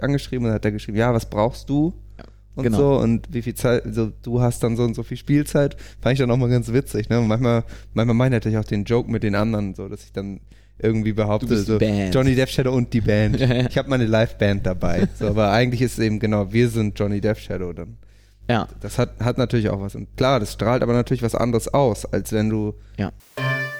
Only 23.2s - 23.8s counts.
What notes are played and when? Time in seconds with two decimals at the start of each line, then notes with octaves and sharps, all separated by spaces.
23.37 C3 D5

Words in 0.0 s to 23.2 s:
angeschrieben und dann hat er geschrieben, ja, was brauchst du? Und genau. so und wie viel Zeit, also du hast dann so und so viel Spielzeit, fand ich dann auch mal ganz witzig, ne? Und manchmal, manchmal meine ich auch den Joke mit den anderen, so, dass ich dann irgendwie behaupte, so Johnny Death Shadow und die Band. ich habe meine Live-Band dabei. So, aber eigentlich ist es eben genau, wir sind Johnny Death Shadow dann. Ja. Das hat, hat natürlich auch was. Und klar, das strahlt aber natürlich was anderes aus, als wenn du, ja.